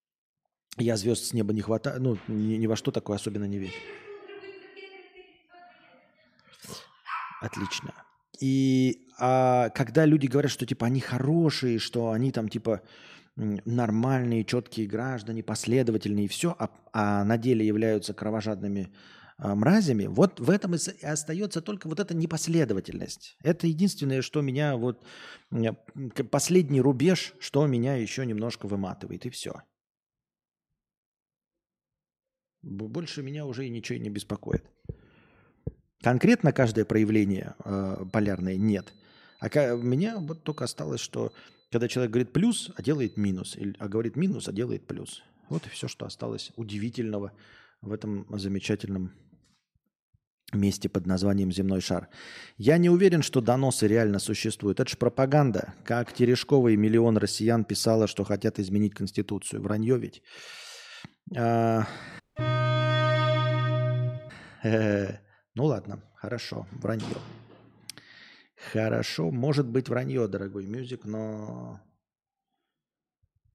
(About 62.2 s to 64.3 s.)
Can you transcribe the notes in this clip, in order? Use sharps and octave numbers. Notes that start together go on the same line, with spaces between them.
B2 D#4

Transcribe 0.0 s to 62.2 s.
я звезд с неба не хватаю, ну, ни, ни во что такое особенно не верю. Отлично. И а, когда люди говорят, что типа они хорошие, что они там типа нормальные, четкие граждане, последовательные и все, а, а на деле являются кровожадными а, мразями, вот в этом и остается только вот эта непоследовательность. Это единственное, что меня вот последний рубеж, что меня еще немножко выматывает, и все. Больше меня уже ничего не беспокоит. Конкретно каждое проявление э, полярное нет. А меня вот только осталось, что когда человек говорит плюс, а делает минус, а говорит минус, а делает плюс. Вот и все, что осталось удивительного в этом замечательном месте под названием «Земной шар». Я не уверен, что доносы реально существуют. Это же пропаганда. Как Терешкова и миллион россиян писала, что хотят изменить Конституцию. Вранье ведь. А,